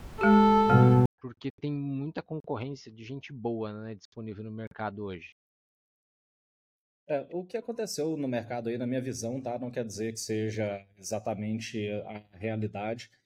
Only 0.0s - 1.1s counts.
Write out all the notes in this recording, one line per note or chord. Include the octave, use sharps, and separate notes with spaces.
G#3 G4 A4
B2 G3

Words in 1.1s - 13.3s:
Porque tem muita concorrência de gente boa né, disponível no mercado hoje. É, o que aconteceu no mercado aí, na minha visão, tá? Não quer dizer que seja exatamente a realidade,